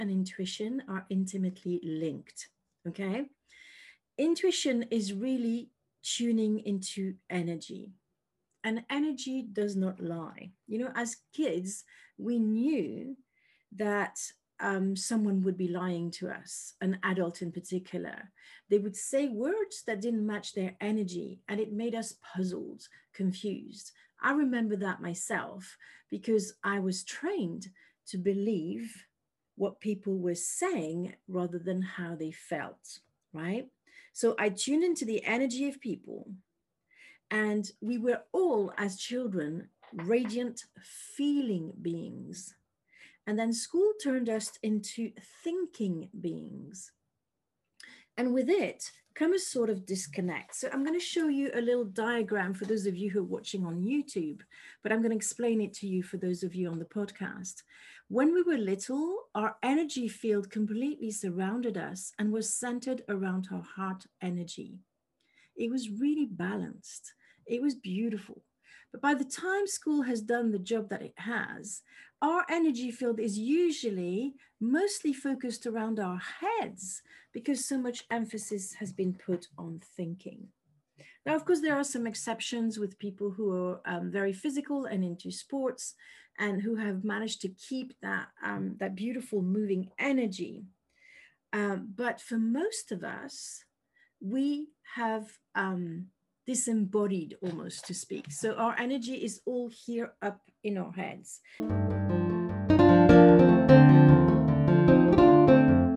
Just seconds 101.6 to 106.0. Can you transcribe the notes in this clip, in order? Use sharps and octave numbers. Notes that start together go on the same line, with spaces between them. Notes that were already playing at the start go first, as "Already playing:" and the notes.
Already playing: A3 D#4
G2
G2
F3
A3
G2
G2 D#4
D4 F4
F3
F3 A#3 D4
D#2
C4
A3
D3 C4
F3
D#2
A3
D3
F3
D#2 C4 D#4
A3 G4
D4 F4
D3
A3 C4
F2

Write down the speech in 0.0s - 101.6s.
and intuition are intimately linked. Okay. Intuition is really tuning into energy and energy does not lie. You know, as kids, we knew that um, someone would be lying to us, an adult in particular. They would say words that didn't match their energy, and it made us puzzled, confused. I remember that myself because I was trained to believe what people were saying rather than how they felt, right? So I tuned into the energy of people and we were all, as children, radiant feeling beings. And then school turned us into thinking beings. And with it come a sort of disconnect. So I'm going to show you a little diagram for those of you who are watching on YouTube, but I'm going to explain it to you for those of you on the podcast. When we were little, our energy field completely surrounded us and was centered around our heart energy. It was really balanced. It was beautiful. But by the time school has done the job that it has, our energy field is usually mostly focused around our heads because so much emphasis has been put on thinking. Now, of course, there are some exceptions with people who are um, very physical and into sports and who have managed to keep that, um, that beautiful moving energy. Um, but for most of us, we have um, disembodied almost to speak. So our energy is all here up in our heads